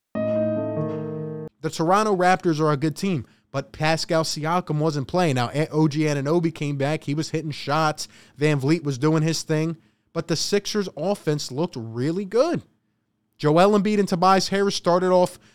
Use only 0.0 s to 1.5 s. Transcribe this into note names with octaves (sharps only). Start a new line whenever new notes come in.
A2 D#5
D#4
A3
D#3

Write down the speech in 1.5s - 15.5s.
The Toronto Raptors are a good team, but Pascal Siakam wasn't playing. Now, OG Anunoby came back. He was hitting shots. VanVleet was doing his thing. But the Sixers' offense looked really good. Joel Embiid and Tobias Harris started off